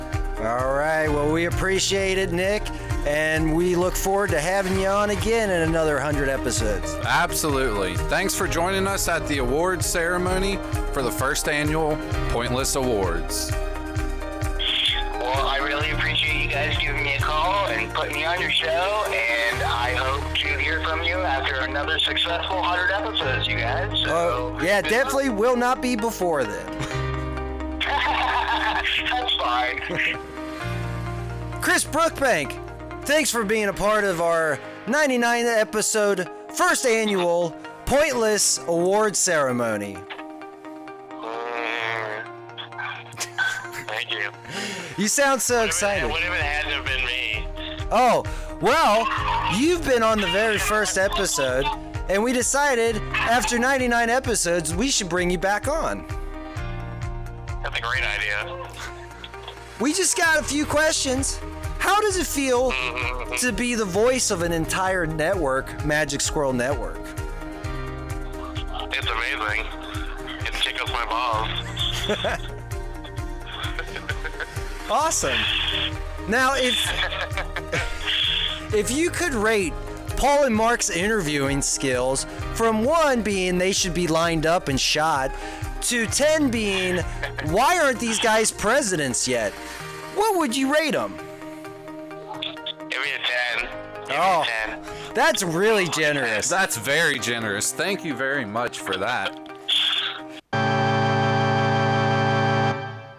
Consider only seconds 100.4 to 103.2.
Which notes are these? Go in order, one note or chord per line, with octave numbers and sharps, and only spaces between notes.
A2 C#3 G4 G5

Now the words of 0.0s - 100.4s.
all right. Well, we appreciate it, Nick, and we look forward to having you on again in another 100 episodes. Absolutely. Thanks for joining us at the awards ceremony for the first annual Pointless Awards. And putting me on your show, and I hope to hear from you after another successful 100 episodes, you guys. So, Oh, yeah, definitely will not be before then. That's fine. Chris Brookbank, thanks for being a part of our 99 episode, first annual Pointless Award Ceremony. Mm. Thank you. You sound so excited. It hadn't have been me? Oh, well, you've been on the very first episode, and we decided after 99 episodes, we should bring you back on. That's a great idea. We just got a few questions. How does it feel mm-hmm. to be the voice of an entire network, Magic Squirrel Network? It's amazing. It tickles my balls. Awesome. Now, if if you could rate Paul and Mark's interviewing skills from one being they should be lined up and shot to 10 being why aren't these guys presidents yet? What would you rate them? Give me a 10. Give Oh. me a 10. That's really generous. That's very generous. Thank you very much for that.